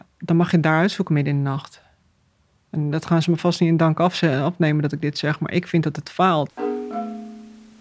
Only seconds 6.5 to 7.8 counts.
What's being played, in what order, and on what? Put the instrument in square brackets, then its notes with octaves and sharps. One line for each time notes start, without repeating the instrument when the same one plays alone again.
[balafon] B3 D4 G#4 A#4
A3 F5